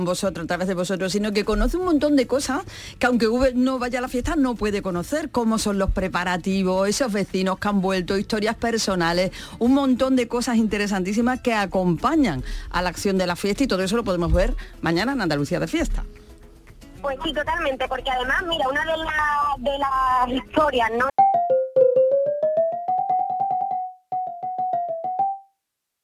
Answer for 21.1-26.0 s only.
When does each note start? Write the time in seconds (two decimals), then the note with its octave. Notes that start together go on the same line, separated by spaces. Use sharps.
21.18 G5
21.34 F5
21.50 C5
21.76 C5
21.81 B4
21.96 C5
22.11 C#5
22.26 D5
22.43 D#5
22.57 E5
22.72 F5
22.88 F#5
22.98 G5
23.10 F#5
23.19 G5
23.30 F#5
23.40 G5
23.51 F#5
23.61 G5
23.71 F#5
24.12 F#5
24.27 F5
24.43 F#5
24.58 F#5
24.73 F5
24.89 E5
25.04 F#5
25.19 G5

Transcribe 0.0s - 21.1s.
vosotros, a través de vosotros, sino que conoce un montón de cosas que aunque no vaya a la fiesta no puede conocer, cómo son los preparativos, esos vecinos que han vuelto, historias personales, un montón de cosas interesantísimas que acompañan a la acción de la fiesta y todo eso lo podemos ver mañana en Andalucía de fiesta. Pues sí, totalmente, porque además, mira, una de, la- de las historias, ¿no?